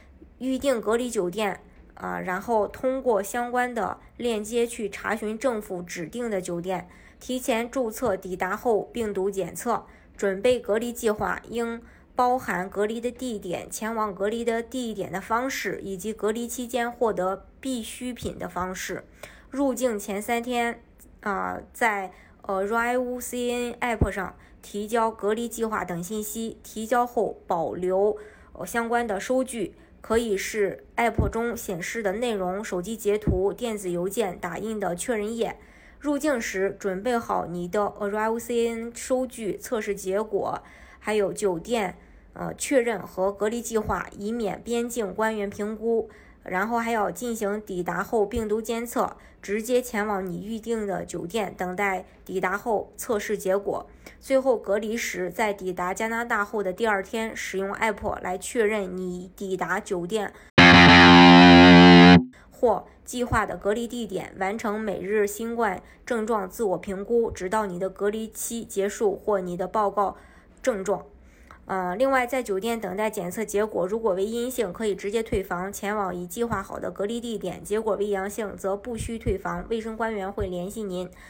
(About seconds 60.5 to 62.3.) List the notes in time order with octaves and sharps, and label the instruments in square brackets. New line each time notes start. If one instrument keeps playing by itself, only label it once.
[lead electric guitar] F2
F2
F2